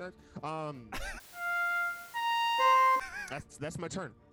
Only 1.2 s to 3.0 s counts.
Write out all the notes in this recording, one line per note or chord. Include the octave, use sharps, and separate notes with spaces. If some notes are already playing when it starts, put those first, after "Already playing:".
F5
A#5
C5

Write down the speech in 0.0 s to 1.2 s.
That's um,